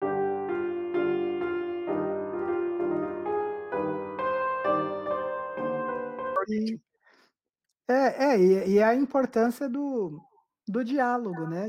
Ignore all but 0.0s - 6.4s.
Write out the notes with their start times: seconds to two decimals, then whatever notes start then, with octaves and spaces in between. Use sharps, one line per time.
0.02 G2 D3 G4
0.49 F4
0.94 G2 D3 F4
1.41 F4
1.87 G2 D#3 D#4
2.33 F4
2.40 G4
2.48 F4
2.80 G2 D#3 F4
2.91 D#4
3.03 F4
3.26 G#4
3.72 G2 D#3 B4
4.19 C5
4.64 G2 D#3 D5
5.06 D5
5.11 C5
5.57 D#2 D3 C5
5.88 B4
6.19 C5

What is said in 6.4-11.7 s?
sim. É, é e, e, a importância do, do diálogo, né?